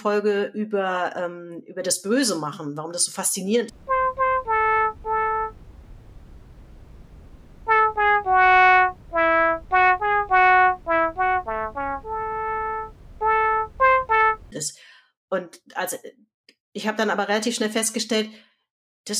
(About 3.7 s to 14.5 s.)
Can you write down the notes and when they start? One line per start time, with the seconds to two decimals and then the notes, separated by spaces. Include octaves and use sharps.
3.88 C5
4.18 C5
4.47 A4
5.06 A4
7.68 A4
7.97 G#4
8.26 F#4
9.14 E4
9.72 F#4
10.01 G#4
10.30 F#4
10.88 E4
11.17 F#4
11.47 A3
11.75 C#4
12.05 A4
13.22 A4
13.80 C5
14.09 A4